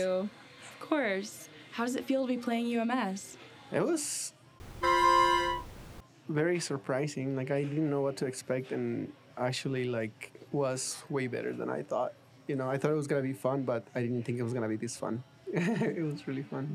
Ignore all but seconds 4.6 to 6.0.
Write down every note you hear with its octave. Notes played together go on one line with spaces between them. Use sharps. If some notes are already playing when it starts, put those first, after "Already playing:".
F4 C5 B5